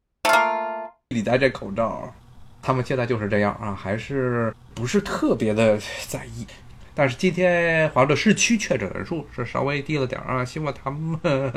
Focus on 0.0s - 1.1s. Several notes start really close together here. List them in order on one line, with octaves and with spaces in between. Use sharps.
A3 F4 A#3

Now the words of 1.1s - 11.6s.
你戴这口罩？他们现在就是这样啊，还是不是特别的在意。但是今天华盛顿市区确诊人数是稍微低了点啊，希望他们